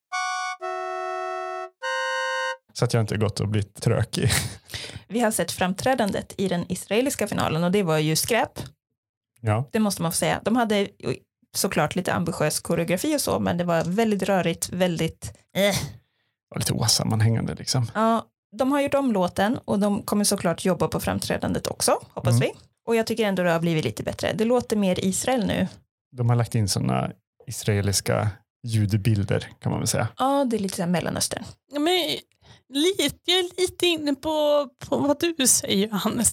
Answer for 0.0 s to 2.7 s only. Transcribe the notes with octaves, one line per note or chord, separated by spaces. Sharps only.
F#5 C#6 D6
F#4 E5
C5 A#5 F#6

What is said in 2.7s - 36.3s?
Så att jag inte gått och blivit trökig. Vi har sett framträdandet i den israeliska finalen och det var ju skräp. Ja, Det måste man få säga. De hade såklart lite ambitiös koreografi och så, men det var väldigt rörigt, väldigt... Eh. och lite osammanhängande liksom. Ja, de har gjort om låten och de kommer såklart jobba på framträdandet också, hoppas Mm. vi. Och jag tycker ändå det har blivit lite bättre. Det låter mer Israel nu. De har lagt in sådana israeliska ljudbilder kan man väl säga. Ja, det är lite så här Mellanöstern. Men, lite, jag är lite inne på, på vad du säger Johannes.